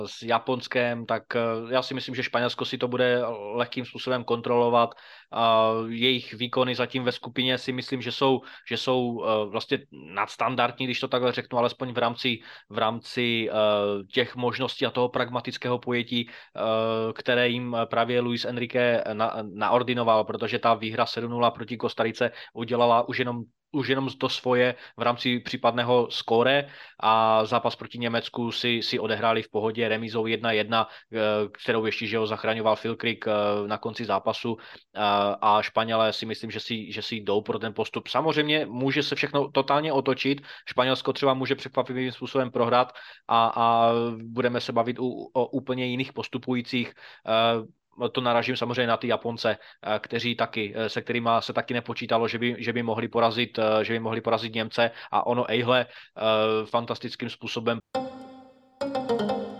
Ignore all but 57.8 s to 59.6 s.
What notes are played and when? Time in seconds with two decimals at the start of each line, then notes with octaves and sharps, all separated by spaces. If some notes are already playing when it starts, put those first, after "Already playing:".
57.95 C4
58.81 C#4
58.95 C4
59.09 A#3
59.19 G#3
59.29 C4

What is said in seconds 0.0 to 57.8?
s Japonskem, tak eh, já si myslím, že Španělsko si to bude lehkým způsobem kontrolovat. Jejich výkony zatím ve skupině si myslím, že jsou, že jsou eh, vlastně nadstandardní, když to takhle řeknu, alespoň v rámci, v rámci těch možností a toho pragmatického pojetí, které jim právě Luis Enrique naordinoval, protože ta výhra 7-0 proti Kostarice udělala už jenom už jenom to svoje v rámci případného skóre a zápas proti Německu si, si odehráli v pohodě remizou 1-1, eh, kterou ještě že ho zachraňoval Phil Crick eh, na konci zápasu eh, a Španělé si myslím, že si, že si jdou pro ten postup. Samozřejmě může se všechno totálně otočit, Španělsko třeba může překvapivým způsobem prohrát a, a budeme se bavit u, o úplně jiných postupujících to naražím samozřejmě na ty Japonce, eh, kteří taky, eh, se kterými se taky nepočítalo, že by, že by mohli porazit, eh, že by mohli porazit Němce a ono ejhle fantastickým způsobem